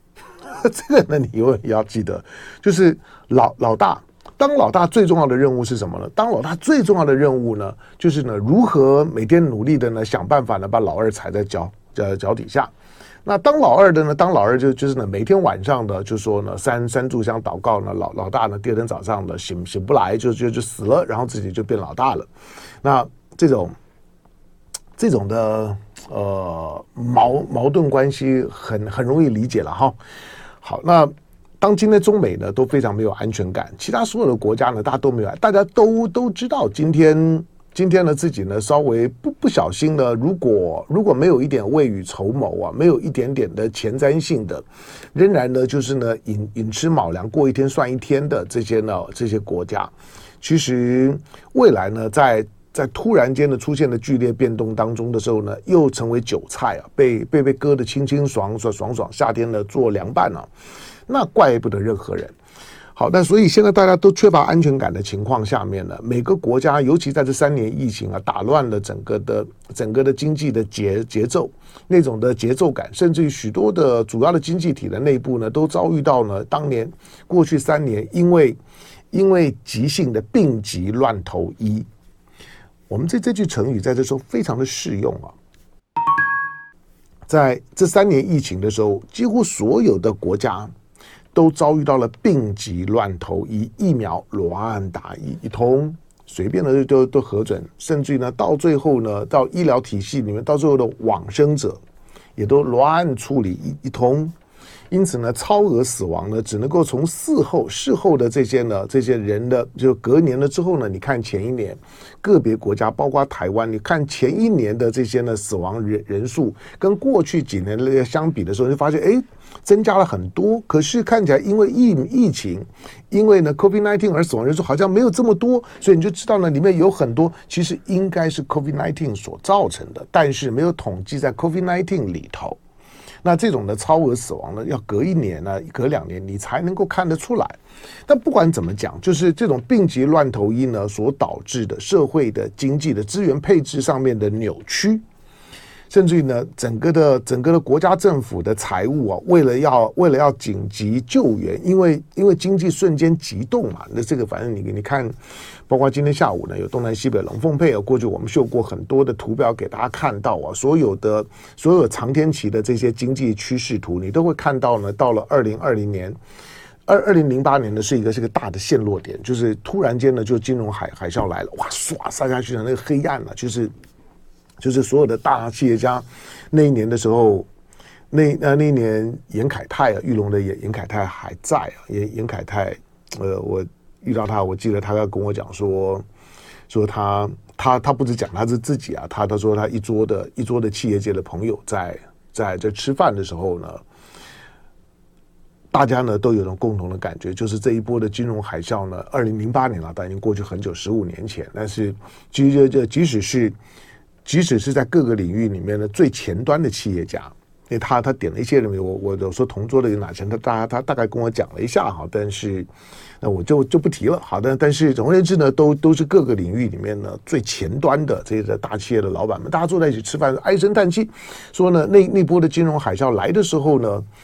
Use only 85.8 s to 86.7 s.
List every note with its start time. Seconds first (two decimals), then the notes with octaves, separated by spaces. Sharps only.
85.96 A#5
86.07 C#6
86.18 G#6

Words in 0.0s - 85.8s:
这个呢，你永远要记得，就是老老大当老大最重要的任务是什么呢？当老大最重要的任务呢，就是呢，如何每天努力的呢，想办法呢，把老二踩在脚脚脚底下。那当老二的呢？当老二就就是呢，每天晚上的就说呢，三三炷香祷告呢，老老大呢，第二天早上呢，醒醒不来，就就就死了，然后自己就变老大了。那这种这种的呃矛矛盾关系很很容易理解了哈。好，那当今天中美呢都非常没有安全感，其他所有的国家呢，大家都没有，大家都都知道今天。今天呢，自己呢稍微不不小心呢，如果如果没有一点未雨绸缪啊，没有一点点的前瞻性的，仍然呢就是呢寅寅吃卯粮过一天算一天的这些呢这些国家，其实未来呢在在突然间的出现的剧烈变动当中的时候呢，又成为韭菜啊，被被被割得清清爽爽爽爽，夏天呢做凉拌了，那怪不得任何人。好，但所以现在大家都缺乏安全感的情况下面呢，每个国家，尤其在这三年疫情啊，打乱了整个的整个的经济的节节奏，那种的节奏感，甚至于许多的主要的经济体的内部呢，都遭遇到呢，当年过去三年因为因为急性的病急乱投医，我们这这句成语在这时候非常的适用啊，